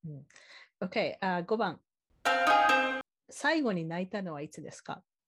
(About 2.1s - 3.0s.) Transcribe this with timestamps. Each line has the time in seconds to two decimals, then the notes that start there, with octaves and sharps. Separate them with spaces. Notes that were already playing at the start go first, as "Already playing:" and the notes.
2.25 C4 F5
2.47 D#4 G#4
2.69 C4